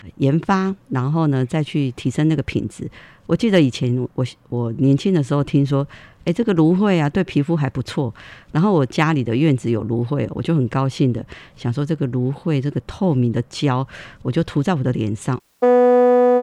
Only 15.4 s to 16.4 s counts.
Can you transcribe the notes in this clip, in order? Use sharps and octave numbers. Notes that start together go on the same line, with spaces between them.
B3